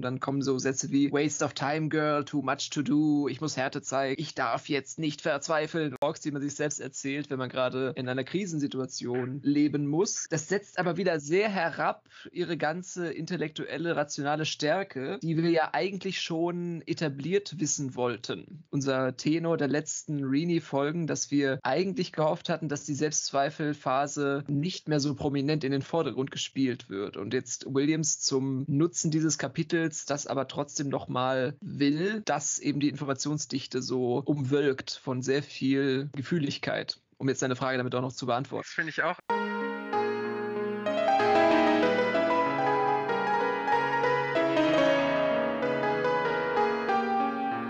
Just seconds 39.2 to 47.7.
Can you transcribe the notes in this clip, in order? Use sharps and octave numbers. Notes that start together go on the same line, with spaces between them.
G#3 A#4 A#5
C#4
A#2 G#4 G#5
A#2
G#3
C#4 D#5
E5
G5
A#2 G#4 G#5
E4 E5
A#2 D#4 D#5
D#4 D#5
G3 B4
B4
C#4 E4 E5
B4 B5
C#3 E5
G5
G#4 G#5
C#3
G#4 G#5
G3 A#4 A#5
G#5
A#5
C#4 B4 B5
G#5
C#3 A#4 A#5
A#5
C#3 B4 B5
C#3 E4 E5
D#4 D#5
E3
D#5
C#4 C#5
E2
A#3
C#3 B4
G#4 G#5
E3
B4 B5
E2 A#4 A#5
A#3 G#4 G#5
A#3 G4 G5
C#4
A#2